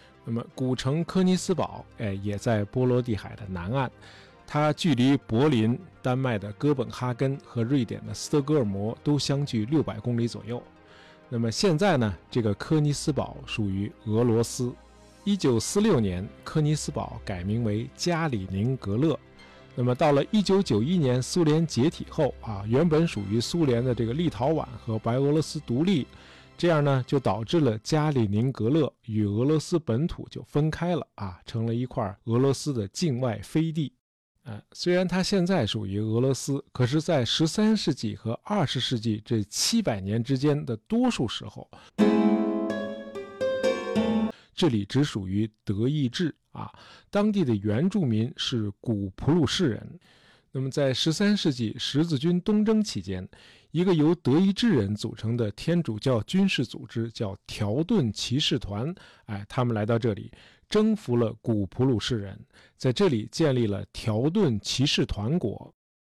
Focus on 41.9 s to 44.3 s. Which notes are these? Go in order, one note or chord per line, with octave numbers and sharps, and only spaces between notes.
G#3 A3 C4 E4 G#4 F#5
C#5
G4
C5
F4 F#4 A#4 C5
E2 A3 A#4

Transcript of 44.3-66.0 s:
这里只属于德意志啊。当地的原住民是古普鲁士人。那么，在十三世纪十字军东征期间，一个由德意志人组成的天主教军事组织叫条顿骑士团，哎，他们来到这里，征服了古普鲁士人，在这里建立了条顿骑士团国。